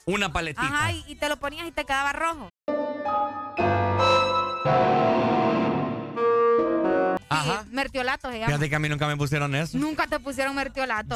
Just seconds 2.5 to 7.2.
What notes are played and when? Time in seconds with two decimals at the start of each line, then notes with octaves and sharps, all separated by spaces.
2.68 D4
3.05 G#5 D#6
3.57 G1 F4 D#7
3.99 C5 B5 E6
4.65 D2 A#2 C4 E4 F#4
6.17 A#3
6.58 E4 C5 D#5
6.84 F#3 C#4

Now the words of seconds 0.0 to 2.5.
una paletita. Ajá, y, y te lo ponías y te quedaba rojo.